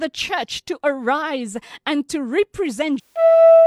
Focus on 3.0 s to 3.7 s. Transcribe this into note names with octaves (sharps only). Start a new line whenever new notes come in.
E5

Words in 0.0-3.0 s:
the church to arise and to represent